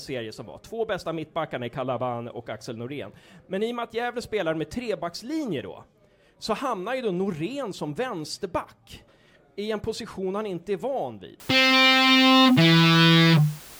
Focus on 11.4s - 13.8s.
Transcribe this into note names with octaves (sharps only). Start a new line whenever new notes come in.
C4
E3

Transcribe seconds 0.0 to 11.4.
serie som var. Två bästa mittbackarna i Calaban och Axel Norén. Men i och med att Gävle spelar med trebackslinje då, så hamnar ju då Norén som vänsterback i en position han inte är van vid.